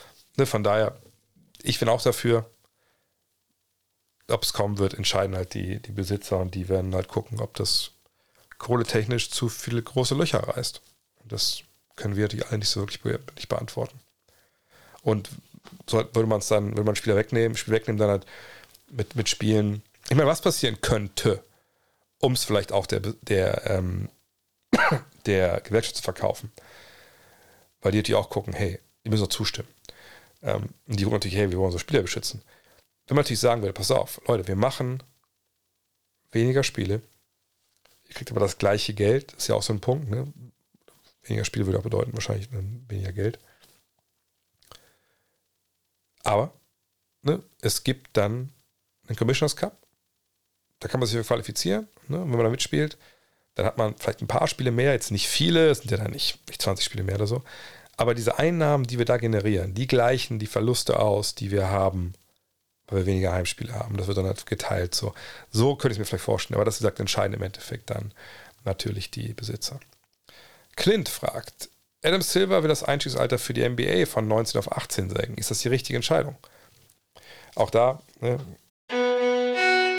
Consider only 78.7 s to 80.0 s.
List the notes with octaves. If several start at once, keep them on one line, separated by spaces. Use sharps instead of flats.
B3
B3
F#4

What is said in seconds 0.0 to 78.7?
Ne, von daher, ich bin auch dafür, ob es kommen wird, entscheiden halt die, die Besitzer und die werden halt gucken, ob das kohletechnisch zu viele große Löcher reißt. Das können wir die alle nicht so wirklich be nicht beantworten. Und so würde man es dann, würde man Spieler wegnehmen, Spiel wegnehmen, dann halt mit, mit Spielen. Ich meine, was passieren könnte, um es vielleicht auch der, der ähm, der Gewerkschaft zu verkaufen. Weil die natürlich auch gucken, hey, die müssen auch zustimmen. Ähm, und die gucken natürlich, hey, wir wollen unsere Spieler beschützen. Wenn man natürlich sagen würde, pass auf, Leute, wir machen weniger Spiele, ihr kriegt aber das gleiche Geld, ist ja auch so ein Punkt, ne? Weniger Spiele würde auch bedeuten, wahrscheinlich weniger Geld. Aber ne, es gibt dann einen Commissioners Cup. Da kann man sich qualifizieren, ne, wenn man da mitspielt. Dann hat man vielleicht ein paar Spiele mehr, jetzt nicht viele, es sind ja dann nicht, nicht 20 Spiele mehr oder so. Aber diese Einnahmen, die wir da generieren, die gleichen die Verluste aus, die wir haben, weil wir weniger Heimspiele haben. Das wird dann halt geteilt. So, so könnte ich mir vielleicht vorstellen. Aber das ist gesagt, entscheiden im Endeffekt dann natürlich die Besitzer. Clint fragt, Adam Silver will das Einstiegsalter für die NBA von 19 auf 18 senken. Ist das die richtige Entscheidung? Auch da, ne,